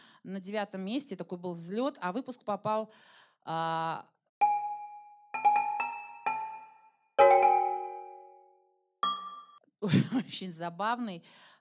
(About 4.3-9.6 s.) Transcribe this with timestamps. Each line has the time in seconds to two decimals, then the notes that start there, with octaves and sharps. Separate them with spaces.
4.41 G#5
5.34 A5
5.45 G#5
5.56 A5
5.80 A#5
6.26 A5
7.19 F#4 A#4 C#5 G#5
7.31 G5
7.43 G#5
9.03 D6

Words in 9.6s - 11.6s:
очень забавный.